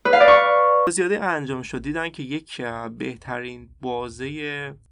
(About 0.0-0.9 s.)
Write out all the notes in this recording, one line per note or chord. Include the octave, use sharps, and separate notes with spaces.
B4
F5
D5
C#6